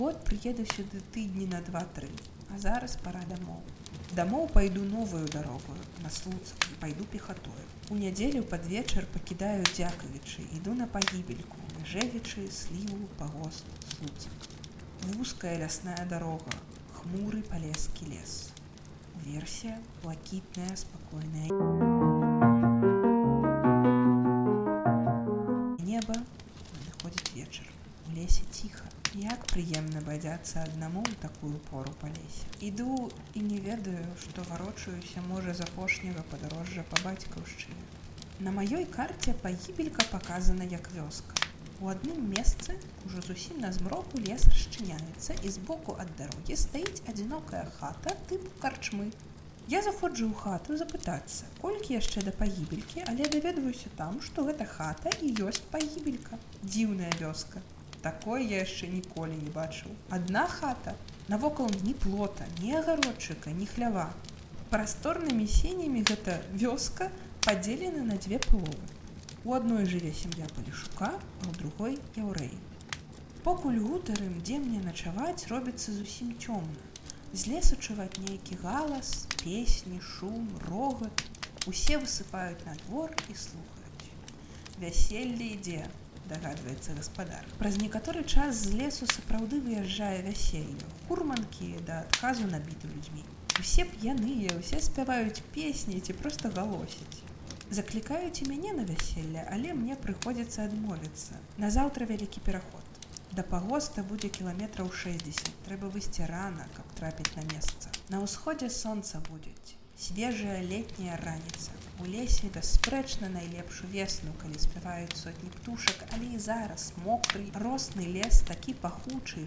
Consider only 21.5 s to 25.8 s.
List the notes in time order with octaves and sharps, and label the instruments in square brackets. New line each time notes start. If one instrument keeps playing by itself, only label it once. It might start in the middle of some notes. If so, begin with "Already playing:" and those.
Already playing: [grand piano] G3
E2
A#3
D#3
A#3
A#2
A#2
G3
A#3
C#2
D#4
B2
B3
B2
B2
G#3
D#4
A#2
A#2
G#3
B3